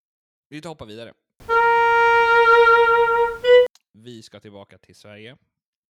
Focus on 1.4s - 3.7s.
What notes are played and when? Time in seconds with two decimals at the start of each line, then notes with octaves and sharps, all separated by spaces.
1.50 A#4
3.44 B4